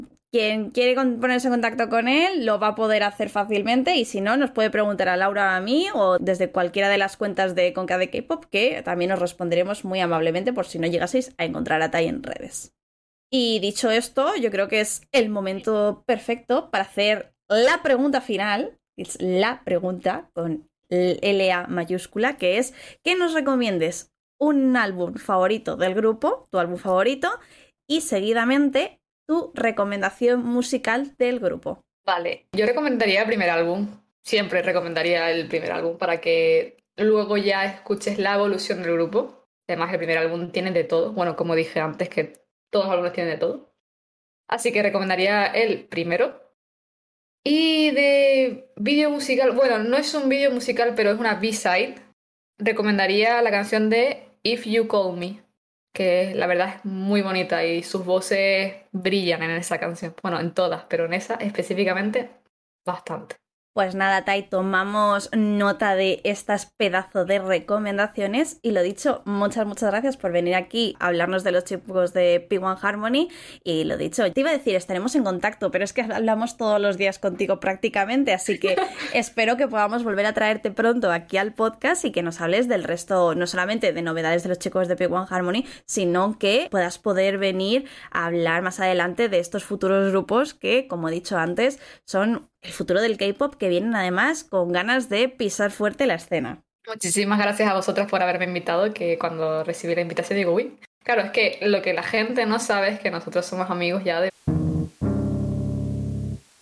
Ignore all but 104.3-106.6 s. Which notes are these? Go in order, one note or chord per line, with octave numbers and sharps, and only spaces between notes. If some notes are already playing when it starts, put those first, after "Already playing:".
F#1 E2 D#3
C#2 G#2 C#3 G3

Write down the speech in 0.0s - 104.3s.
quien quiere ponerse en contacto con él lo va a poder hacer fácilmente. Y si no nos puede preguntar a Laura o a mí o desde cualquiera de las cuentas de Conca de K-Pop que también os responderemos muy amablemente por si no llegaseis a encontrar a Tai en redes. Y dicho esto, yo creo que es el momento perfecto para hacer la pregunta final, es la pregunta con LA mayúscula, que es que nos recomiendes un álbum favorito del grupo, tu álbum favorito, y seguidamente tu recomendación musical del grupo. Vale, yo recomendaría el primer álbum. Siempre recomendaría el primer álbum para que luego ya escuches la evolución del grupo. Además, el primer álbum tiene de todo. Bueno, como dije antes, que todos los álbumes tienen de todo. Así que recomendaría el primero. Y de vídeo musical, bueno, no es un vídeo musical, pero es una B-side. Recomendaría la canción de If You Call Me, que la verdad es muy bonita y sus voces brillan en esa canción. Bueno, en todas, pero en esa específicamente bastante. Pues nada, Tai, tomamos nota de estas pedazos de recomendaciones y lo dicho, muchas, muchas gracias por venir aquí a hablarnos de los chicos de P1 Harmony. Y lo dicho, te iba a decir, estaremos en contacto, pero es que hablamos todos los días contigo prácticamente, así que espero que podamos volver a traerte pronto aquí al podcast y que nos hables del resto, no solamente de novedades de los chicos de P1 Harmony, sino que puedas poder venir a hablar más adelante de estos futuros grupos que, como he dicho antes, son el futuro del K-pop que vienen además con ganas de pisar fuerte la escena. Muchísimas gracias a vosotras por haberme invitado, que cuando recibí la invitación digo, uy, claro, es que lo que la gente no sabe es que nosotros somos amigos ya de